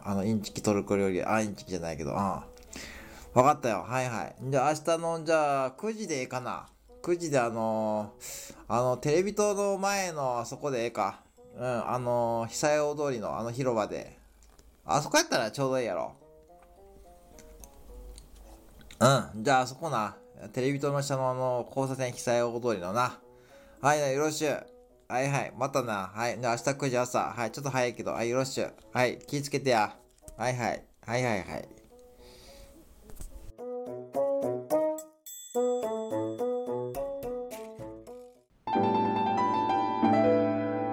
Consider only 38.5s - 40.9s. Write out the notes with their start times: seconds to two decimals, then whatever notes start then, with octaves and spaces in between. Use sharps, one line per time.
38.67 A5
38.73 A2 G3 B3 G5
38.83 A5
38.94 A5
39.05 A5
39.16 A5
39.26 G5
39.37 B5
39.54 A5
39.69 G5
40.02 A2 A3 D4 G5
40.13 E5
40.24 B4